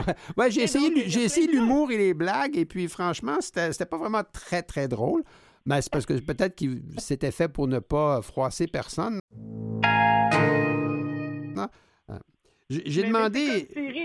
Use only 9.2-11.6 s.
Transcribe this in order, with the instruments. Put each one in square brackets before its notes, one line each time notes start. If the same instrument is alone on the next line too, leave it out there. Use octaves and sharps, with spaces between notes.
[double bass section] A1
[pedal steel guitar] F5 G#5 A#5
[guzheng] A#2 D3 E3 [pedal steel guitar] D#5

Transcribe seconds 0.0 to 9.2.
ouais, j'ai essayé, l'humour et les blagues, et puis franchement, c'était, c'était pas vraiment très, très drôle. Mais c'est parce que peut-être qu'il s'était fait pour ne pas froisser personne.